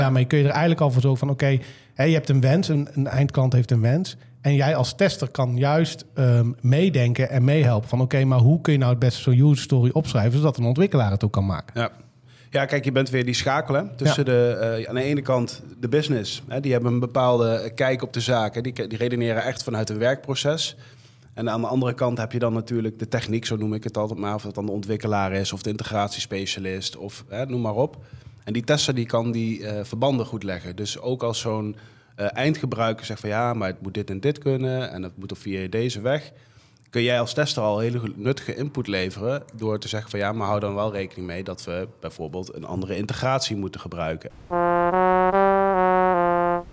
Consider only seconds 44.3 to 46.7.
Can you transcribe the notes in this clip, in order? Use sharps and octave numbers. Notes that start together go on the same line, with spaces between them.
F3
F#3
G3
F#3
F3